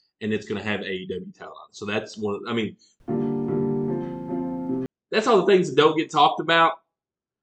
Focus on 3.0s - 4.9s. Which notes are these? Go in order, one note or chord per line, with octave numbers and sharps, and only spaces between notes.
D3 G3 A#3 F4
D3 G3 A#3 F4
F3 C4 F4
F3 C4 F4
C3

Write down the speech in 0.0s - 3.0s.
and it's going to have AEW title on. So that's one. Of, I mean,